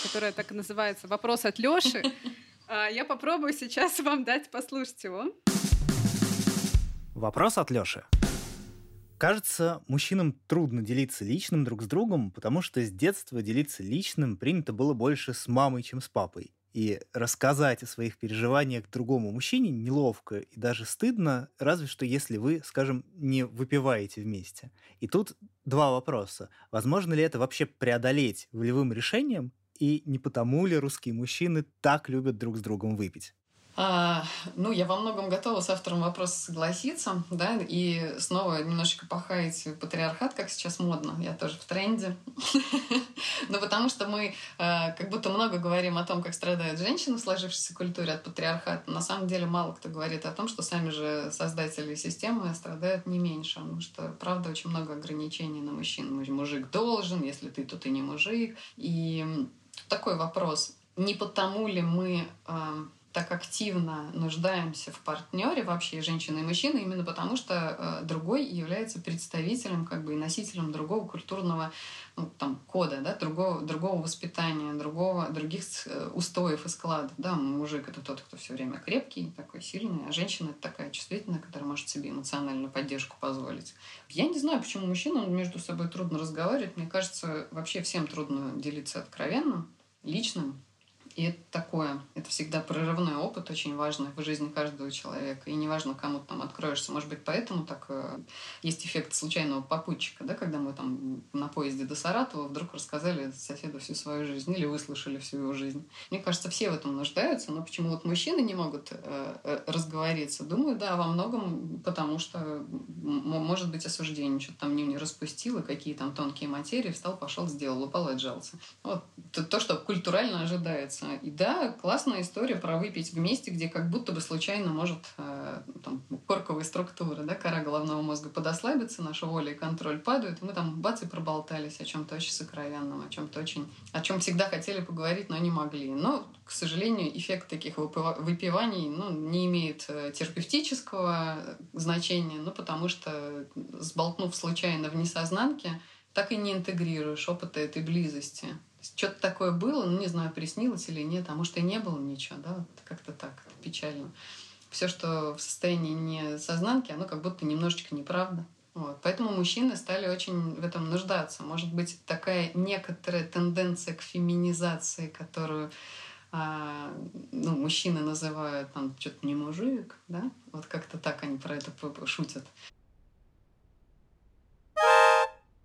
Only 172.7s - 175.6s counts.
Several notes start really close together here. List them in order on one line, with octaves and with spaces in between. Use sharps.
D#5 G#5 A#4 C5 A5